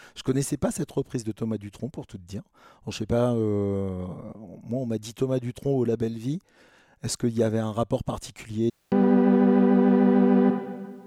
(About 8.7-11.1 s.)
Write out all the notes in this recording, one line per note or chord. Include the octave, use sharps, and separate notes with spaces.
G3 B3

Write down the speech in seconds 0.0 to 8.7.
Je connaissais pas cette reprise de Thomas Dutronc pour tout te dire. Je sais pas. Euh, moi, on m'a dit Thomas Dutronc au La Belle Vie. Est-ce qu'il y avait un rapport particulier?